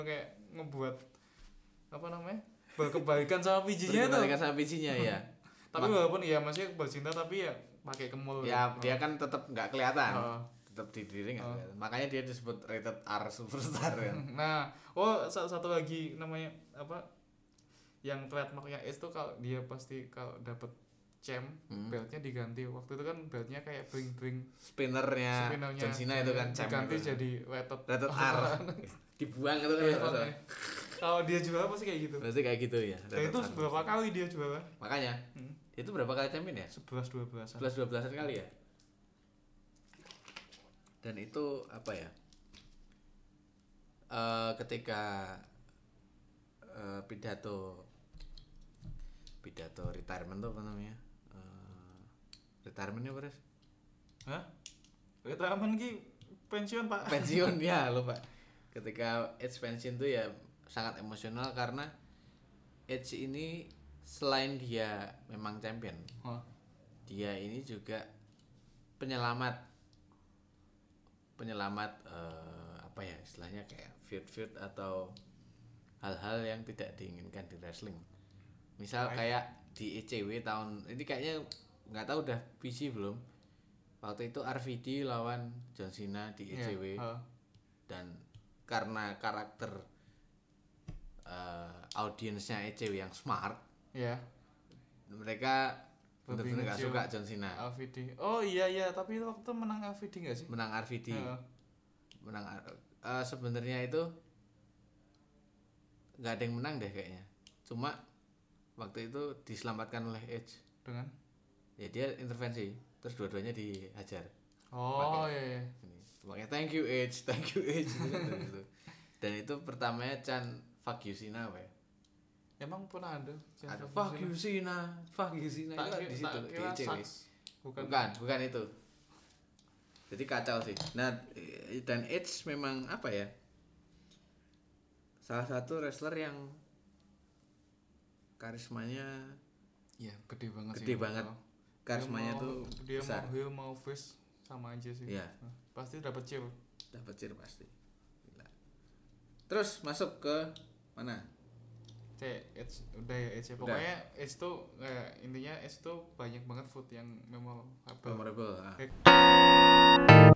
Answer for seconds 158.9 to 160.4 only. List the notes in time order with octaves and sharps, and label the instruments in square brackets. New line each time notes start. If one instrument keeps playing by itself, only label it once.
[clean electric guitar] F3 B3 C#4 [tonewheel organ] A#5
[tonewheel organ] A2 D#3 [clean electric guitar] G3 F4 A4